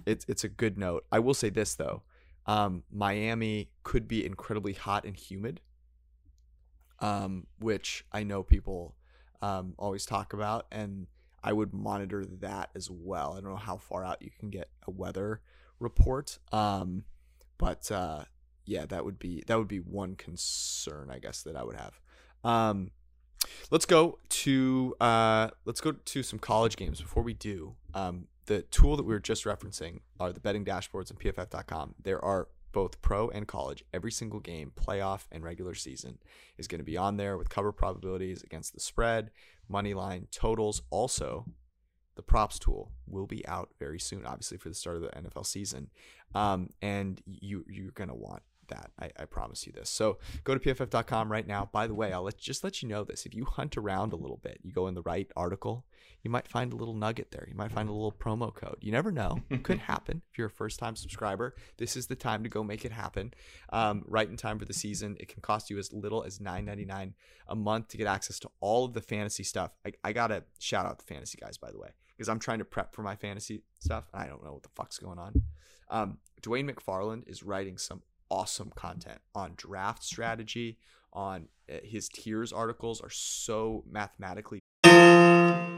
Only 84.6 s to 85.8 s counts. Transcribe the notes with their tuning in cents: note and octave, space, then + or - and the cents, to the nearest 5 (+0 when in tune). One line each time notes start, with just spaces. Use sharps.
F3 -20 A#4 -45 D#6 +0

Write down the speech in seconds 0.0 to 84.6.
it's it's a good note. I will say this though, um, Miami could be incredibly hot and humid, um, which I know people um, always talk about, and I would monitor that as well. I don't know how far out you can get a weather report, um, but uh, yeah, that would be that would be one concern I guess that I would have. Um, Let's go to uh, let's go to some college games. Before we do, um, the tool that we were just referencing are the betting dashboards and PFF.com. There are both pro and college. Every single game, playoff and regular season, is going to be on there with cover probabilities against the spread, money line, totals. Also, the props tool will be out very soon, obviously for the start of the NFL season, um, and you you're going to want that. I, I, promise you this. So go to pff.com right now. By the way, I'll let, just let you know this. If you hunt around a little bit, you go in the right article, you might find a little nugget there. You might find a little promo code. You never know. It could happen. If you're a first time subscriber, this is the time to go make it happen. Um, right in time for the season. It can cost you as little as $9.99 a month to get access to all of the fantasy stuff. I, I got to shout out the fantasy guys, by the way, because I'm trying to prep for my fantasy stuff. And I don't know what the fuck's going on. Um, Dwain McFarland is writing some awesome content on draft strategy, on uh, his tiers articles are so mathematically